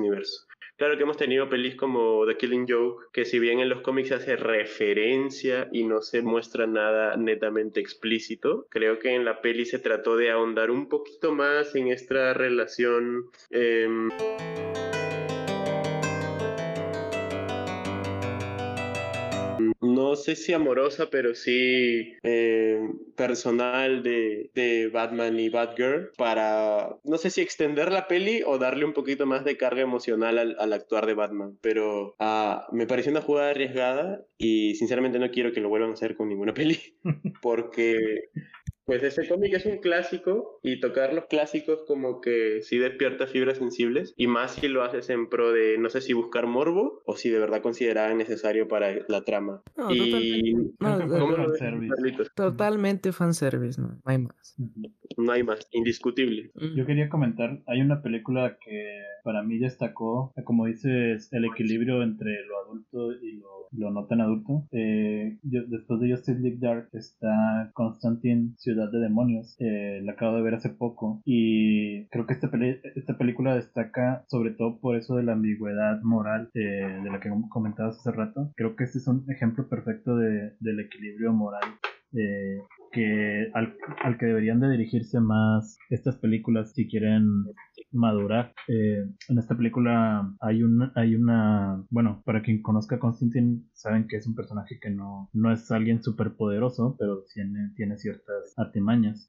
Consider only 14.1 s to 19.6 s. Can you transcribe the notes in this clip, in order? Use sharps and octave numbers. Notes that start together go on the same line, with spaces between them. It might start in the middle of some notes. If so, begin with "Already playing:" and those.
Already playing: C4 A4
A3
E3
G2
C4
D#3 B4
D#3
C4
G3
D#3
D#3
G2 C5
D#4
A3
E3
G2
D#4
G2 E5
G2
B3
F#3
G2
G2
B2
B2
B3
G3 E5
B2 E5
B2 E5
G2 D#5